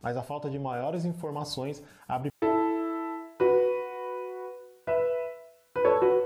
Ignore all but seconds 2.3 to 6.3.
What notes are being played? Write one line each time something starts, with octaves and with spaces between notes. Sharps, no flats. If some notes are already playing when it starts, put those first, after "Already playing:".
E4 A4
F#4 B4
B4 E5
B4
A4 C#5
F#4 B4